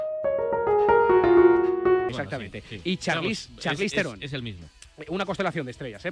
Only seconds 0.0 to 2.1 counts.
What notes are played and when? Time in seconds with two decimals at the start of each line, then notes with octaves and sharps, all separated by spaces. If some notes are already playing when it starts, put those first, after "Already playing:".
Already playing: D#5
0.24 C#5
0.38 A#4
0.53 A#4
0.67 G#4
0.89 A#4
1.09 F#4
1.24 F4
1.37 F#4
1.85 F#4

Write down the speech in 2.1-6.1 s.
Exactamente. sí. Y Charlize, Vamos, Charlize es- es- Theron. Es, el mismo. Una constelación de estrellas, ¿eh?